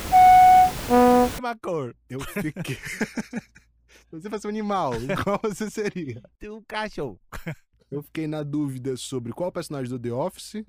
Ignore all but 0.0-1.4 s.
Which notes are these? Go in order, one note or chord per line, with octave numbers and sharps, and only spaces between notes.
F#5
B3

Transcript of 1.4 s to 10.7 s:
McCord. Eu fiquei. Se você fosse um animal, qual você seria? Um cachorro. Eu fiquei na dúvida sobre qual personagem do The Office,